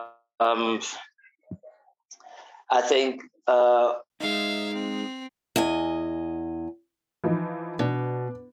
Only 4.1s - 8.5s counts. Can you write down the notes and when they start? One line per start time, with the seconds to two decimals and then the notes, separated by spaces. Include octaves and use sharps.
4.20 G#3 D#4 E5 F5
4.74 C4
5.56 E2 D#5 G#5
7.24 E3 F3 D#4
7.79 B2 D4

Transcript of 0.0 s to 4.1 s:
Um, I think uh,